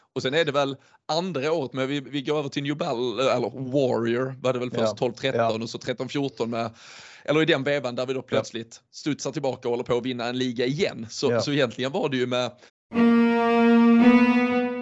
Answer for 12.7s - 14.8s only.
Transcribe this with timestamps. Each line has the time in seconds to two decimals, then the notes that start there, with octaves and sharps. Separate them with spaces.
12.93 A#3
13.99 B3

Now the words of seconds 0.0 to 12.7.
Och sen är det väl andra året med, vi, vi går över till New Ball, eller Warrior var det väl först ja. 12-13 ja. och så 13-14 med eller i den vevan där vi då plötsligt studsar tillbaka och håller på att vinna en liga igen. Så, ja. så egentligen var det ju med,